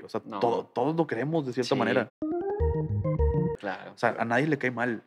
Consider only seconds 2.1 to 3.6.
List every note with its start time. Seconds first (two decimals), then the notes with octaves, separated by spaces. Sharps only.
2.22 D#4
2.32 F4
2.41 G4
2.50 G#4
2.60 D#2 A#4
2.75 D#3
2.89 G#2
3.05 D#3 C5
3.19 D2 A#4
3.34 D3 F3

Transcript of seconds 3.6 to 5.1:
Claro. O sea, a nadie le cae mal.